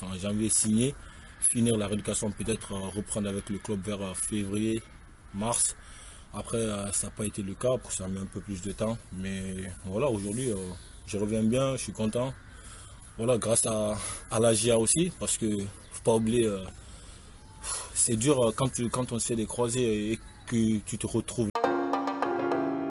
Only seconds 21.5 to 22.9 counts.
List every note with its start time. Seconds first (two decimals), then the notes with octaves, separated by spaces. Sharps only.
21.55 A#3
21.64 C4 C#4 F4
21.93 G3
22.07 G3
22.22 C#3 F4
22.30 G4
22.39 C#4 F4
22.51 E3 E4 G4